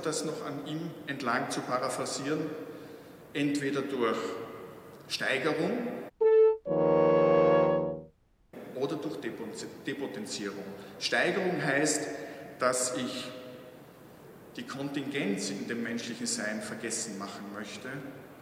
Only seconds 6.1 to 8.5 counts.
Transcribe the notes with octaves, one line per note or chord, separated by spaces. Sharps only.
A4
D#2 D#3 F3 A#4 B4 C#5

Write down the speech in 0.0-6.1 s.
das noch an ihm entlang zu paraphrasieren? Entweder durch Steigerung